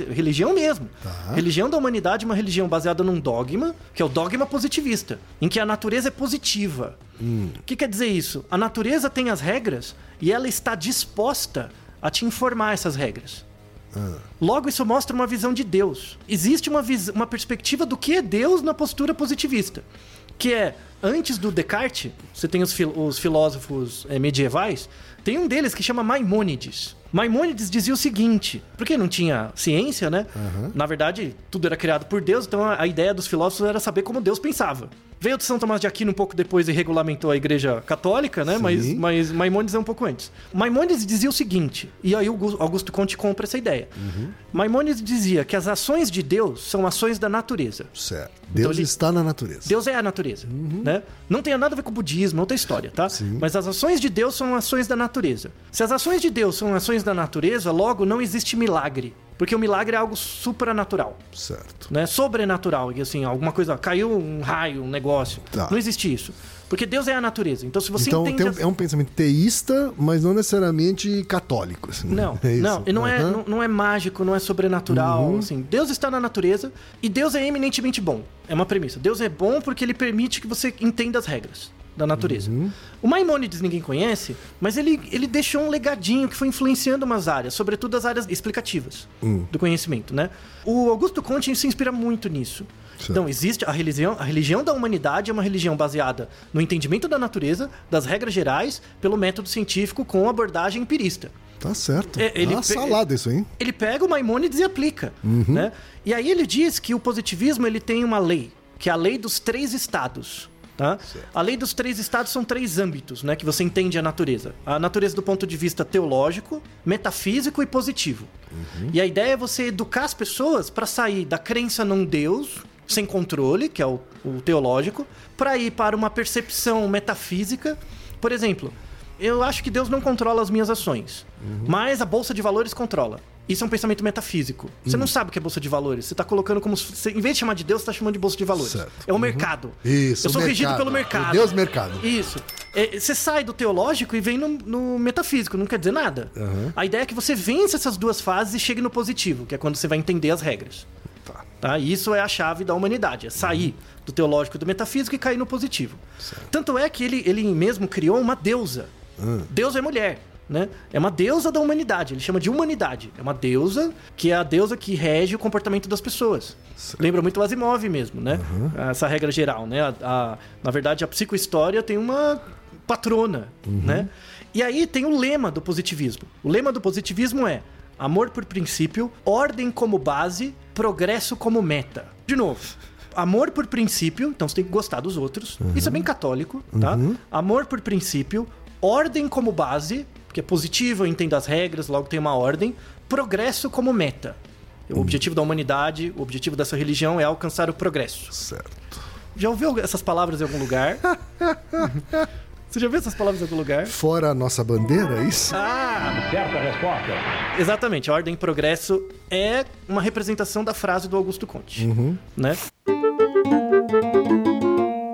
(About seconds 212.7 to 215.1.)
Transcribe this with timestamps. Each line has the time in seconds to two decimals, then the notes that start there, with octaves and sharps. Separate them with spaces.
212.87 D4 G4
213.03 A4
213.19 C#4 A4
213.35 G4
213.45 C#4
213.51 A#3 D4
213.72 G4
213.89 A3 A4
214.02 A#3
214.14 C#4 G4
214.25 A#3
214.29 A3 E4
214.45 C#4 E4
214.61 C#4 F4
214.77 A#3